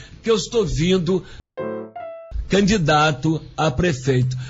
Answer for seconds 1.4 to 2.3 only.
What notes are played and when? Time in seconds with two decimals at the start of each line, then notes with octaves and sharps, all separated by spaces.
1.57 A2 F#3 A3 C5
1.96 F5
2.00 E5